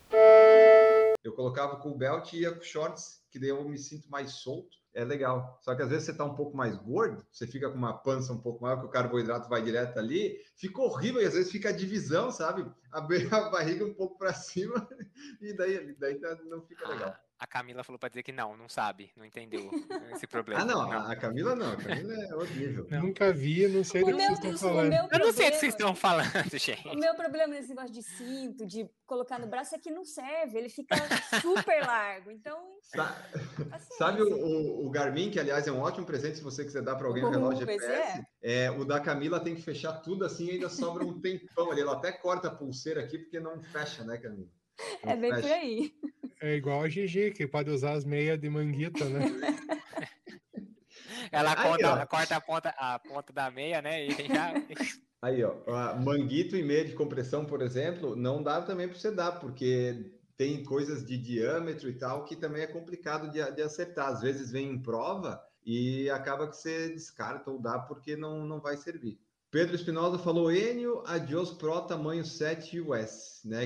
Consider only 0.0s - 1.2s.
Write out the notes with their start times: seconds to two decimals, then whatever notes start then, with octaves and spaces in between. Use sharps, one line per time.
0.14 A4 E5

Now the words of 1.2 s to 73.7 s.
Eu colocava com o belt e ia com shorts, que daí eu me sinto mais solto é legal. Só que às vezes você está um pouco mais gordo, você fica com uma pança um pouco maior, que o carboidrato vai direto ali, fica horrível e às vezes fica a divisão, sabe? A, a barriga um pouco para cima e daí, daí tá, não fica legal. A Camila falou para dizer que não, não sabe, não entendeu esse problema. ah, não, não. a Camila não, a Camila é horrível. Não. Nunca vi, não sei o do que vocês estão falando. Eu não sei do que vocês estão falando, gente. O meu problema nesse negócio de cinto, de colocar no braço, é que não serve, ele fica super largo. Então. Sabe o, o, Garmin, que aliás é um ótimo presente se você quiser dar para alguém um relógio GPS? É. é. o da Camila tem que fechar tudo assim e ainda sobra um tempão ali. Ela até corta a pulseira aqui porque não fecha, né, Camila? é bem por aí. É igual a Gigi, que pode usar as meias de manguita, né? ela, conta, ela corta a ponta, a ponta da meia, né? E já... Aí, ó, manguito e meia de compressão, por exemplo, não dá também para você dar, porque tem coisas de diâmetro e tal que também é complicado de, de acertar. Às vezes vem em prova e acaba que você descarta ou dá porque não, não vai servir. Pedro Espinosa falou Enio Adios Pro tamanho 7 US, né?